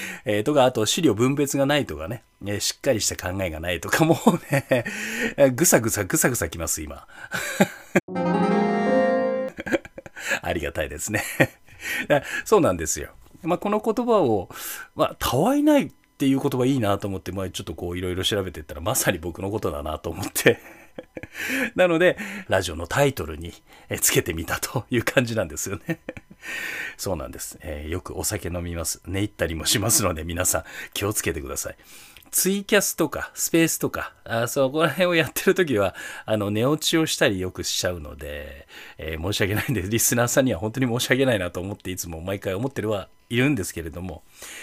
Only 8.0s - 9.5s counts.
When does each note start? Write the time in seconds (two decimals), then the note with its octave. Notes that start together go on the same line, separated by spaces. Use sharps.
8.08 F#3
8.15 F3 C4
8.25 F#3 D#4
8.33 G#3 C#4
8.42 C4
8.51 A#3
8.86 C4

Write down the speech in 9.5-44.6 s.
ありがたいですねそうなんですよ。まあ、この言葉を、まあ、たわいないっていう言葉いいなと思って、まあ、ちょっとこういろいろ調べていったらまさに僕のことだなと思ってなので、ラジオのタイトルにつけてみたという感じなんですよねそうなんです、えー、よくお酒飲みます。寝入ったりもしますので、皆さん気をつけてください。ツイキャスとかスペースとか、あそこら辺をやってるときは、あの、寝落ちをしたりよくしちゃうので、えー、申し訳ないんで、リスナーさんには本当に申し訳ないなと思っていつも毎回思ってるはいるんですけれども、